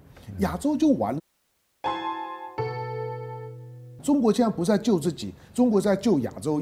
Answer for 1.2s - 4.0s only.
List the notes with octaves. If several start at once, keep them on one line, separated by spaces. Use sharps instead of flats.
E4 F#4 C5 G#5 A5 C6
B2 A4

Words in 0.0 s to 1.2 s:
亚洲就完了。